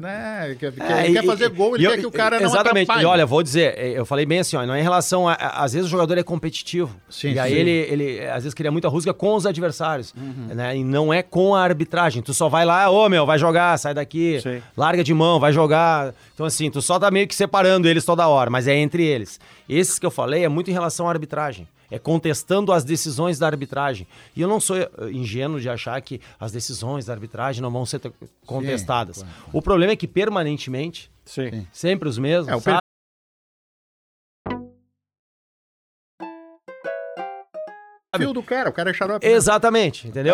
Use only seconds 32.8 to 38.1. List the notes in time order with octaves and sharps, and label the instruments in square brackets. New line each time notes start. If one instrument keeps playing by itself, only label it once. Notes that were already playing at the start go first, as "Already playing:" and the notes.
[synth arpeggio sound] G1 B3
[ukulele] E4 A5
C5
B4 C#5 E5
G4 C5 F5
D#5
G#4